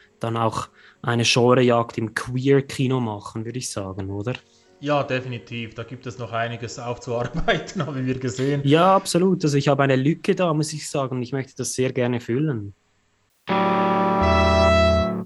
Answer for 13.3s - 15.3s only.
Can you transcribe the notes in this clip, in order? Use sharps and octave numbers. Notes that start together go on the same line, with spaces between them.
A2 F#3 G3
E2 E5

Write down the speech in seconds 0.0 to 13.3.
dann auch eine Genrejagd im Queer-Kino machen, würde ich sagen, oder? Ja, definitiv. Da gibt es noch einiges aufzuarbeiten, haben wir gesehen. Ja, absolut. Also ich habe eine Lücke da, muss ich sagen. Ich möchte das sehr gerne füllen.